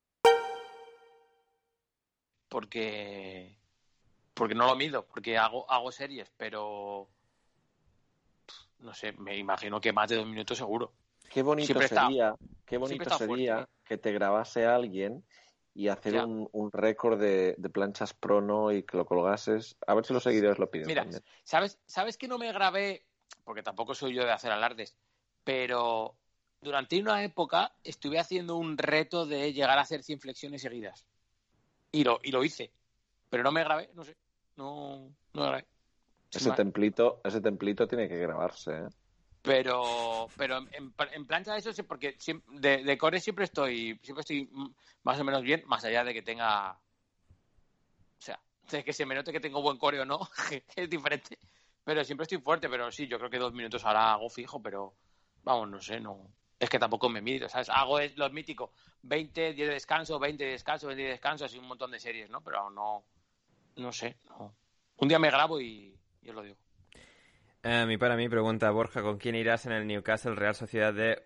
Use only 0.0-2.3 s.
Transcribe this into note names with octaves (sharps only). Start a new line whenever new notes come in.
A#4 G5 G6